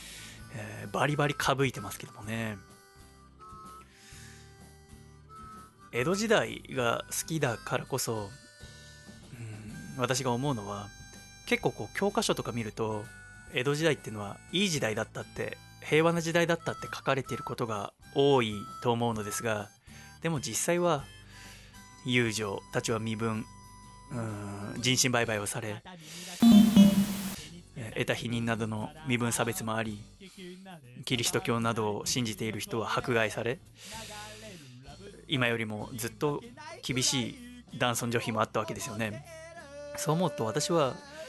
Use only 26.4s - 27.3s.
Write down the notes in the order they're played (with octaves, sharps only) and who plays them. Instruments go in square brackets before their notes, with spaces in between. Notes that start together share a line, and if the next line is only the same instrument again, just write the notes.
[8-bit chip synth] A#3
G#3
G3